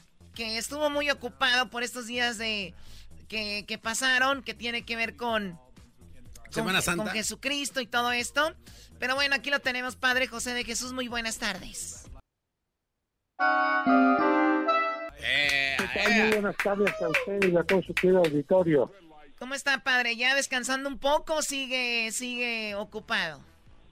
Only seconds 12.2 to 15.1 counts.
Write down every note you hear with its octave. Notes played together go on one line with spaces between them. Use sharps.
C#4 D#4 F#5
C4 G4 D5 F5 D#6
C4 D4 D#4 G4
E5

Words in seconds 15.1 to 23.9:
Eh. Muy buenas tardes a ustedes y a todo su querido auditorio. ¿Cómo está, Padre? ¿Ya descansando un poco o sigue, sigue ocupado?